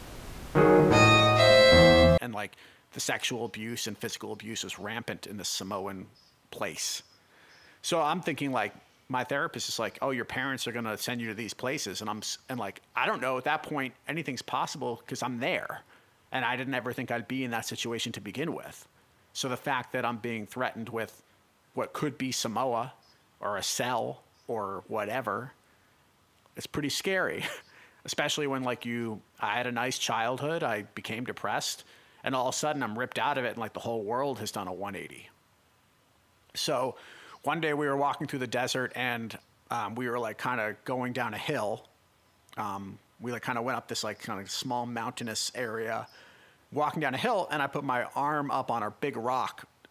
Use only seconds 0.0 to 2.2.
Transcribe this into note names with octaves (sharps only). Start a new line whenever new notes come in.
D#3 F#3 G#4
A2 F#4 D#5
C5 E5
E2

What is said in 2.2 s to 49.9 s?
And like the sexual abuse and physical abuse is rampant in the Samoan place. So I'm thinking like my therapist is like, "Oh, your parents are going to send you to these places." And I'm and like, I don't know at that point anything's possible because I'm there. And I didn't ever think I'd be in that situation to begin with. So the fact that I'm being threatened with what could be Samoa or a cell or whatever it's pretty scary, especially when like you, I had a nice childhood, I became depressed, and all of a sudden I'm ripped out of it, and like the whole world has done a 180. So one day we were walking through the desert, and um, we were like kind of going down a hill. Um, we like kind of went up this like kind of small mountainous area, walking down a hill, and I put my arm up on a big rock